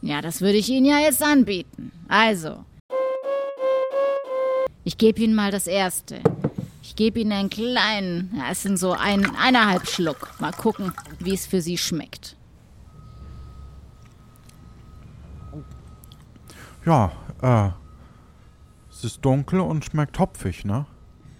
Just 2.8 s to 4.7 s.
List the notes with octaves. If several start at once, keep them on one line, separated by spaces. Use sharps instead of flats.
C5
C#5
C5
C#5
C5